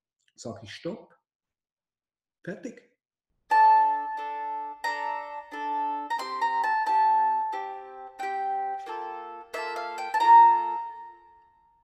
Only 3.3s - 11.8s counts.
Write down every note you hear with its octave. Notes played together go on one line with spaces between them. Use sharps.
D4 A4 A5
D4 A4
D4 A4 A#5
D4 A4
A#5
C4 G4 C6
A#5
A5
C4 G4 A5
C4 G4
C4 G4 G5
A#3 F4 A4
A#3 F4 A4 E5
F5
G5
A5
A#3 F4 A4 A#5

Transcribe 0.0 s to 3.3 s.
sage ich Stopp. Fertig.